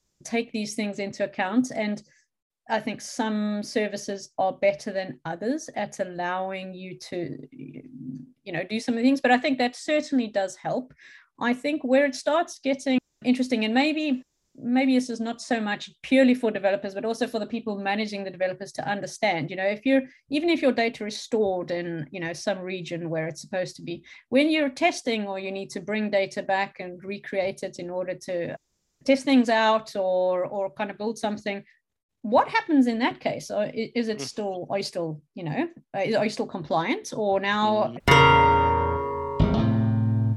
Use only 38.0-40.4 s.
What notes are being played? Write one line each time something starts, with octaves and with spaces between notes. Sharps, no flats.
E2 A#2 C#3 A#4
G#1 E2 G3
A2 C3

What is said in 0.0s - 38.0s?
take these things into account and I think some services are better than others at allowing you to, you know, do some of the things. But I think that certainly does help. I think where it starts getting interesting, and maybe maybe this is not so much purely for developers but also for the people managing the developers to understand you know if you're even if your data is stored in you know some region where it's supposed to be when you're testing or you need to bring data back and recreate it in order to test things out or or kind of build something what happens in that case is it hmm. still are you still you know are you still compliant or now mm.